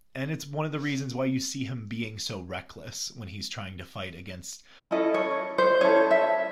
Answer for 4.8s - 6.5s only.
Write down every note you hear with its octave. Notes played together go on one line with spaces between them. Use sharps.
C#4 E4 A4 D#5
C#5
C5
C#4 E4 A4 C#5
E5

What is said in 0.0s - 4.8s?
And it's one of the reasons why you see him being so reckless when he's trying to fight against